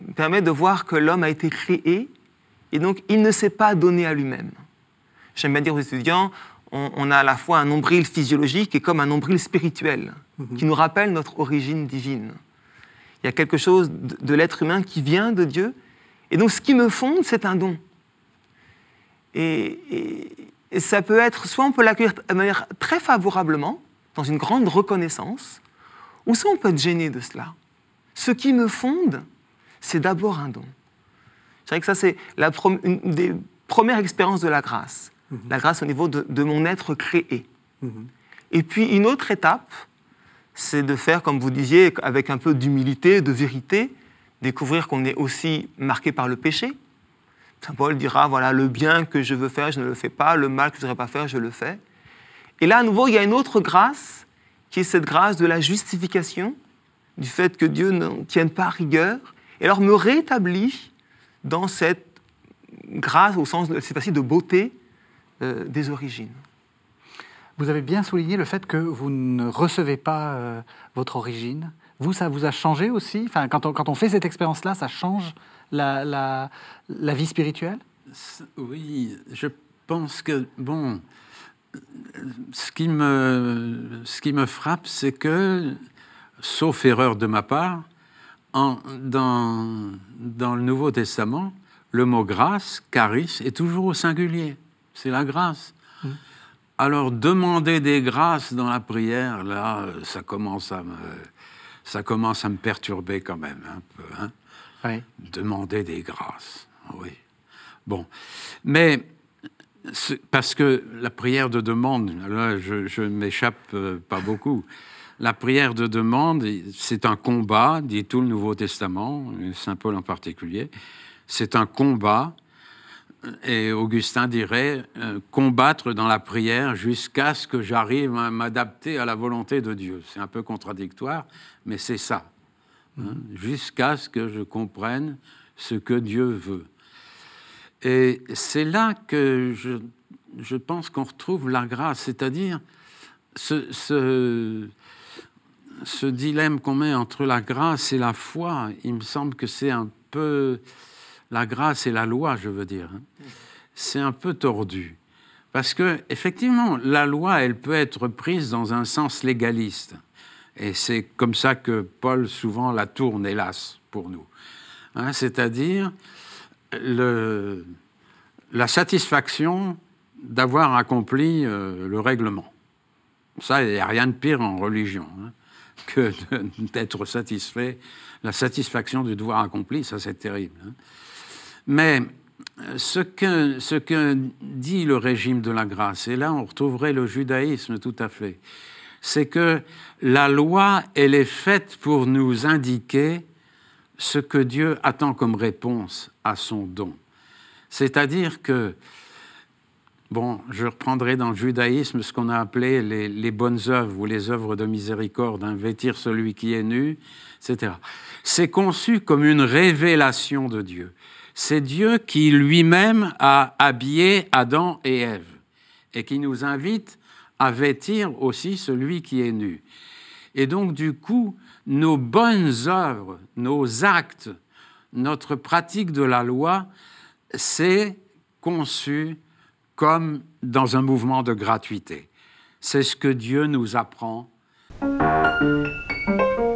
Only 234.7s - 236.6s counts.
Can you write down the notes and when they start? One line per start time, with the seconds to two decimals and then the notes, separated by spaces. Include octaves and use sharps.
234.82 C#4
235.00 D#2
235.24 F6
235.41 D3
235.65 E7
235.90 C#7
236.07 G3
236.19 C5
236.37 A#3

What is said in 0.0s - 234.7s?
permet de voir que l'homme a été créé et donc il ne s'est pas donné à lui-même. J'aime bien dire aux étudiants, on, on a à la fois un nombril physiologique et comme un nombril spirituel, qui nous rappelle notre origine divine. Il y a quelque chose de, de l'être humain qui vient de Dieu. Et donc ce qui me fonde, c'est un don. Et, et- et ça peut être, soit on peut l'accueillir de manière très favorablement, dans une grande reconnaissance, ou soit on peut être gêné de cela. Ce qui me fonde, c'est d'abord un don. Je dirais que ça, c'est la une des premières expériences de la grâce. La grâce au niveau de, de mon être créé. Et puis une autre étape, c'est de faire, comme vous disiez, avec un peu d'humilité, de vérité, découvrir qu'on est aussi marqué par le péché. Saint Paul dira, voilà, le bien que je veux faire, je ne le fais pas, le mal que je ne devrais pas faire, je le fais. Et là, à nouveau, il y a une autre grâce, qui est cette grâce de la justification, du fait que Dieu n'en tienne pas rigueur, et alors me rétablit dans cette grâce, au sens, c'est facile, de beauté euh, des origines. Vous avez bien souligné le fait que vous ne recevez pas euh, votre origine. Vous, ça vous a changé aussi? Enfin, quand, on, quand on fait cette expérience-là, ça change la, la- la vie spirituelle? Oui, je pense que, bon, ce qui me, ce qui me frappe, c'est que, sauf erreur de ma part, en- dans, dans le Nouveau Testament, le mot grâce, charis, est toujours au singulier. C'est la grâce. Alors, demander des grâces dans la prière, là, ça commence à me, ça commence à me perturber quand même un peu. hein. Oui. Demander des grâces, oui. Bon, mais parce que la prière de demande, là, je, je m'échappe euh, pas beaucoup. La prière de demande, c'est un combat, dit tout le Nouveau Testament, Saint Paul en particulier. C'est un combat, et Augustin dirait euh, combattre dans la prière jusqu'à ce que j'arrive à m'adapter à la volonté de Dieu. C'est un peu contradictoire, mais c'est ça. hein, jusqu'à ce que je comprenne ce que Dieu veut. Et c'est là que je, je pense qu'on retrouve la grâce, c'est-à-dire ce, ce, ce dilemme qu'on met entre la grâce et la foi, il me semble que c'est un peu la grâce et la loi, je veux dire. hein. C'est un peu tordu. Parce que, effectivement, la loi, elle peut être prise dans un sens légaliste. Et c'est comme ça que Paul souvent la tourne, hélas, pour nous. Hein, C'est-à-dire la satisfaction d'avoir accompli euh, le règlement. Ça, il n'y a rien de pire en religion hein, que d'être satisfait. La satisfaction du devoir accompli, ça c'est terrible. Mais euh, ce que, dit le régime de la grâce, et là on retrouverait le judaïsme tout à fait, c'est que la loi, elle est faite pour nous indiquer ce que Dieu attend comme réponse à son don. C'est-à-dire que, bon, je reprendrai dans le judaïsme ce qu'on a appelé les, les bonnes œuvres ou les œuvres de miséricorde, hein, vêtir celui qui est nu, etc. C'est conçu comme une révélation de Dieu. C'est Dieu qui lui-même a habillé Adam et Ève et qui nous invite à vêtir aussi celui qui est nu. Et donc, du coup, nos bonnes œuvres, nos actes, notre pratique de la loi, c'est conçu comme dans un mouvement de gratuité. C'est ce que Dieu nous apprend.